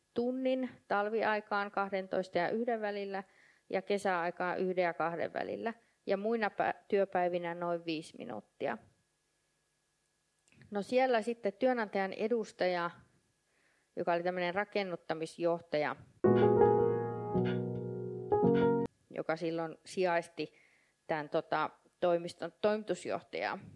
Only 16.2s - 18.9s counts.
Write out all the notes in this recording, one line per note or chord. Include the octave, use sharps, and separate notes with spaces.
A#2 G#3 B3 F#4
G#4
A#4
G#4
A#4
B2 F#3 B3
G#4
C#3 F#3 A#3 A#4
A#4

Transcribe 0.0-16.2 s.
tunnin talviaikaan 12 ja 1 välillä ja kesäaikaan 1 ja 2 välillä ja muina työpäivinä noin 5 minuuttia. No siellä sitten työnantajan edustaja, joka oli tämmöinen rakennuttamisjohtaja,